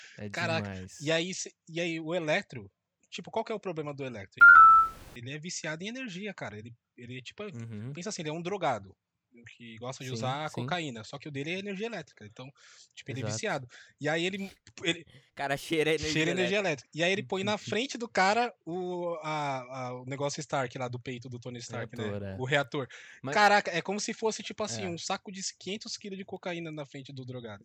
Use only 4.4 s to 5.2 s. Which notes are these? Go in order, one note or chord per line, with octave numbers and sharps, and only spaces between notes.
F6
F#6
E6